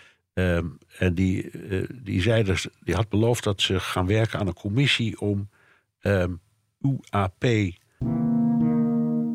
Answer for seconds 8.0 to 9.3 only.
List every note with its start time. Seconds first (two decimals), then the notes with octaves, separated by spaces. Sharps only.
8.01 C3 D#3 E3 A#3
8.60 D#3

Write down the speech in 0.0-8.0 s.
Um, en die, die, zei dus, die had beloofd dat ze gaan werken aan een commissie om UAP